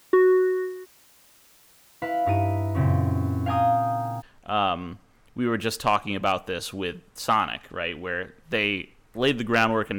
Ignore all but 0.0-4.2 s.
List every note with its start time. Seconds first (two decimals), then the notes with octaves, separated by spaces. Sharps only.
0.13 F#4
2.02 E4 B4 F5 B5
2.26 G2 D#4 E4 D#7
2.75 F#2 A#2 C#3 C4
3.46 F5 G5 G#5 A#5 D#6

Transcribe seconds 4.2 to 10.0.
Um, we were just talking about this with Sonic, right, where they laid the groundwork and